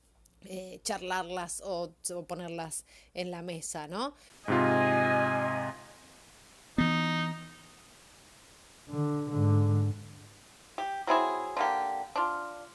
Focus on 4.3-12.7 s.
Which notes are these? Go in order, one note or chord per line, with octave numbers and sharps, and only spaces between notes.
G#2 C3 F4 D#5 G#5
E3 B3 D#4
D3
G#2 D3
G4
F#3 C4 E4 G#4
D3 A#3 G4
D4 F4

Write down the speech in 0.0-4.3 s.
Eh, charlarlas o, ponerlas en la mesa, ¿no?